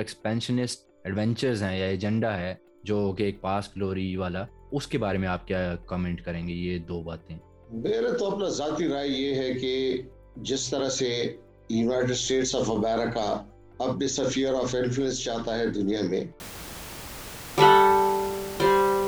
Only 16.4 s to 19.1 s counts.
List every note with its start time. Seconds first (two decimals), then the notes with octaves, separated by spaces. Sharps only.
17.58 G3 A4 E5 F#5
18.60 G3 C5